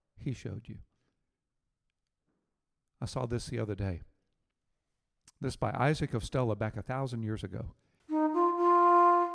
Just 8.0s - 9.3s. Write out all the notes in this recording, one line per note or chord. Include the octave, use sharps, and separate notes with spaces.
D#4
F4
F4